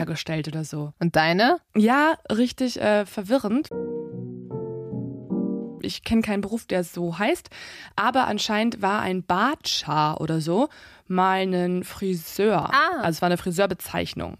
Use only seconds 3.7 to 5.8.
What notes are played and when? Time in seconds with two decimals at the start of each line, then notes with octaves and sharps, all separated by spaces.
3.71 D#3 F#3 B3 A#4
4.11 B2 F#3 B3
4.51 C3 F3 A3 A4
4.91 B2 G#3 C#4
5.30 E3 G3 A#3 C#4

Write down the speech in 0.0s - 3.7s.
hergestellt oder so. Und deine? Ja, richtig äh, verwirrend.